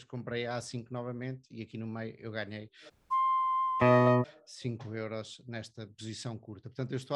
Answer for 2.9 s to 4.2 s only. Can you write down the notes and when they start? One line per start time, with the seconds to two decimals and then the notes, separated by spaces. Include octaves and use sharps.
3.11 C6
3.81 B2 D#5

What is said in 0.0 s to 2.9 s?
comprei a 5 novamente e aqui no meio eu ganhei